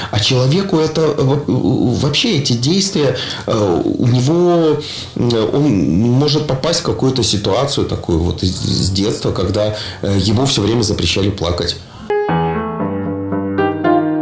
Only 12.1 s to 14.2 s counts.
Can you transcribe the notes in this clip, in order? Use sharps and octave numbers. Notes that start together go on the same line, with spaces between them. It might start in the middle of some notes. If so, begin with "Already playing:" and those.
Already playing: G#4
E2
A3
G2
G2
G2
D#3 G4
D#3 F4